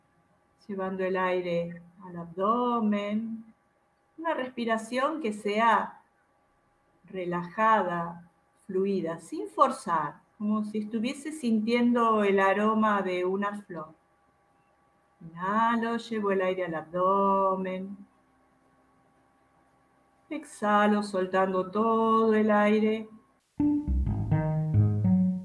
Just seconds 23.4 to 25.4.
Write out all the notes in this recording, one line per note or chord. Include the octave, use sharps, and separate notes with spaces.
D4
C2
G#1
D#3
G#2
F#3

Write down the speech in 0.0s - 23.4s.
llevando el aire al abdomen. Una respiración que sea relajada, fluida, sin forzar, como si estuviese sintiendo el aroma de una flor. Inhalo, llevo el aire al abdomen. Exhalo soltando todo el aire